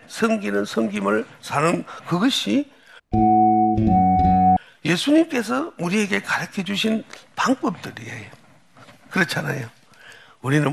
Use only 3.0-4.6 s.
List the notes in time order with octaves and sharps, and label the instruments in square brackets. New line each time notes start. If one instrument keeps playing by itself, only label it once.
[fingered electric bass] A2 [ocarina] F#5
[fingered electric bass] A2
[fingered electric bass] F#2 [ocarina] F#5
[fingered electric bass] F2
F#2